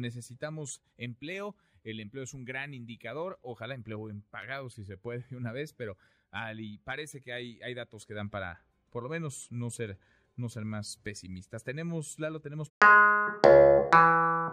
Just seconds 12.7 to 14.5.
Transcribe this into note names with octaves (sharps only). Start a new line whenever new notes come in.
G#3
C#2
E3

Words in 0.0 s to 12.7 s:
necesitamos empleo, el empleo es un gran indicador, ojalá empleo bien pagado si se puede una vez, pero y parece que hay, hay datos que dan para por lo menos no ser, no ser más pesimistas. ¿Tenemos, Lalo, tenemos